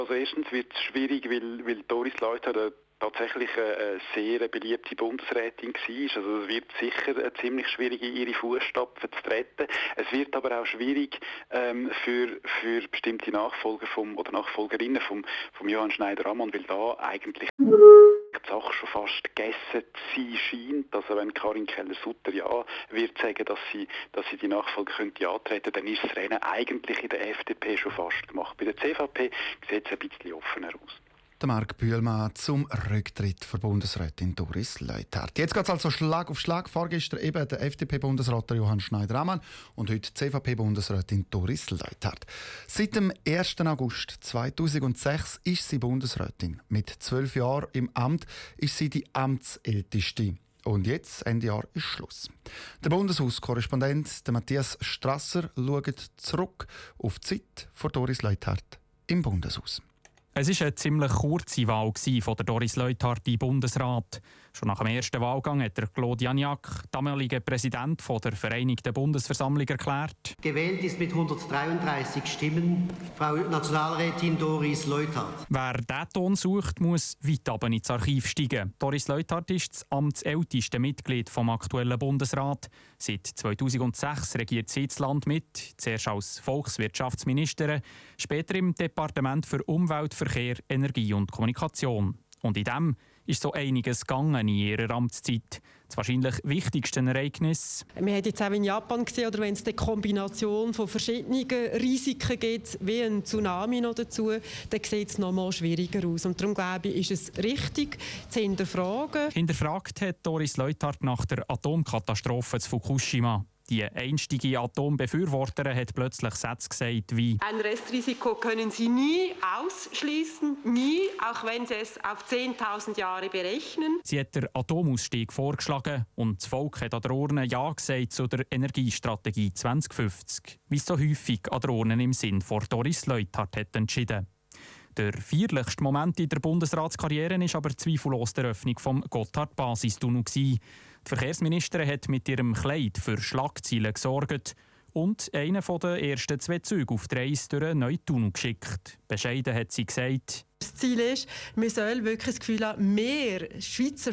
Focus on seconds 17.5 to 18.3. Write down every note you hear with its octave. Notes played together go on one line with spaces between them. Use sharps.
C#4
A3
A4
G#4